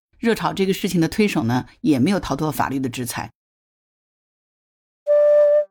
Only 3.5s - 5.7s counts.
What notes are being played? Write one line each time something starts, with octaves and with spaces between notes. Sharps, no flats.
D5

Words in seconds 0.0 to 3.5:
热炒这个事情的推手呢，也没有逃脱法律的制裁。